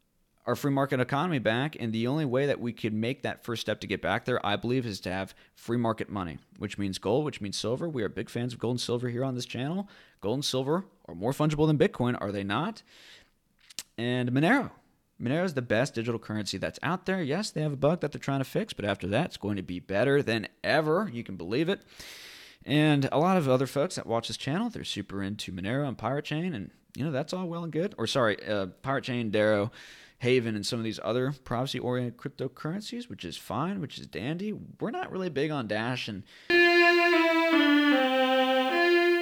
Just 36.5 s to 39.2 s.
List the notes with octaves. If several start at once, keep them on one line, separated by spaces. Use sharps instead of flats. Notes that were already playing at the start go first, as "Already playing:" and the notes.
Already playing: F4
E4
D4
C4
F4